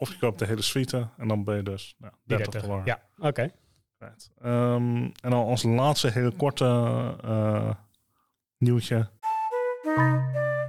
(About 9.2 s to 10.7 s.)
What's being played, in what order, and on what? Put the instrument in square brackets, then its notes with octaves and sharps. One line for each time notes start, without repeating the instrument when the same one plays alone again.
[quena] A5
B4
D#4
[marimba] C3 B5 A6
[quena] D5